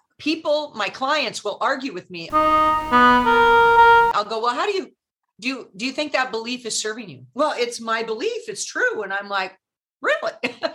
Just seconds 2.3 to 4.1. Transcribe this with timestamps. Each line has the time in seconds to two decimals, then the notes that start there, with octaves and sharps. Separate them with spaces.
2.34 D#4
2.92 B3
3.26 A#4
3.77 A#4